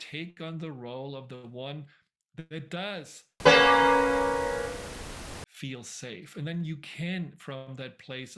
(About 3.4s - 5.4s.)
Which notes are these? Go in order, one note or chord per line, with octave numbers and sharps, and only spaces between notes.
A#3 C#4 B4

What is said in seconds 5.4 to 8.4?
feel safe. And then you can, from that place